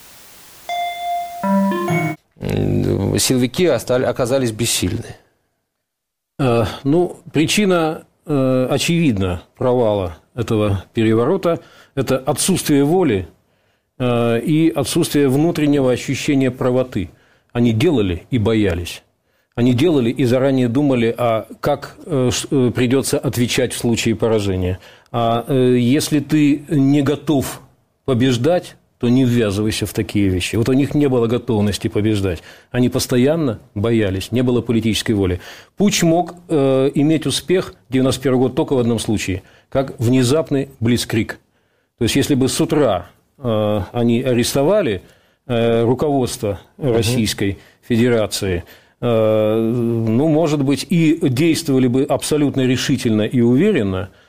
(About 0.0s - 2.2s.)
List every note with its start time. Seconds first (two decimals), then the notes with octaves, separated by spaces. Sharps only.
0.69 F5
1.43 G3
1.71 F4
1.88 D#3 E3 F5 C#7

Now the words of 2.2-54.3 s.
силовики остали, оказались бессильны. Э, ну, причина очевидна провала этого переворота– это отсутствие воли и отсутствие внутреннего ощущения правоты. Они делали и боялись. Они делали и заранее думали, а как э, э, придется отвечать в случае поражения. А э, если ты не готов побеждать, то не ввязывайся в такие вещи. Вот у них не было готовности побеждать. Они постоянно боялись, не было политической воли. Пуч мог э, иметь успех 91 год только в одном случае, как внезапный блицкрик. То есть, если бы с утра э, они арестовали э, руководство Российской угу. Федерации, ну, может быть, и действовали бы абсолютно решительно и уверенно,